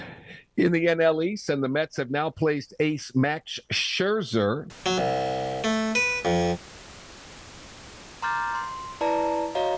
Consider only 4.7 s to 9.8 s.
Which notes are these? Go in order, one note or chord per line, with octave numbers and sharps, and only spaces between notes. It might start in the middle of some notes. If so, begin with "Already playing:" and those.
F#3
C2
A3
B4
F2
A#5 C6 D6 F6 G6 A6
C6
E4 B4 D5 A5 A#5
F#4 C#5 D#5 F5 A#5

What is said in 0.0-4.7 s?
in the NL East, and the Mets have now placed ace Max Scherzer.